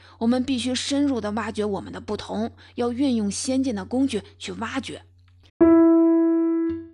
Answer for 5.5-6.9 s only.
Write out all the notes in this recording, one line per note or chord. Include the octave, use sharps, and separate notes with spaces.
E4